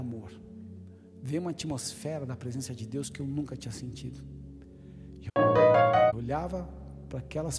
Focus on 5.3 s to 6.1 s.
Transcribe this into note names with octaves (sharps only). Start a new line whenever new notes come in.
A#1 G#2 D#3 C#5
B4 D#5
C#5 F5
D#5 F#5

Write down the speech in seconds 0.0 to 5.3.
amor. Ver uma atmosfera da presença de Deus que eu nunca tinha sentido. E